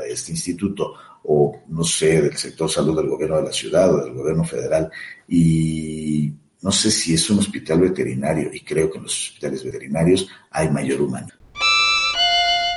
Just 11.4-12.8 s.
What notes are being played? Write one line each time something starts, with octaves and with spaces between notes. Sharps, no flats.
D6 E6
F5 F#6